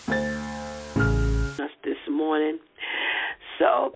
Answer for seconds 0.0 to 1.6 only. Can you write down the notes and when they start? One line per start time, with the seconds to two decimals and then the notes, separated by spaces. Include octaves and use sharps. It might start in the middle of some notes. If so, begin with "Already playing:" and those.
0.08 D2 C5 A6
0.96 A1 C#3 F6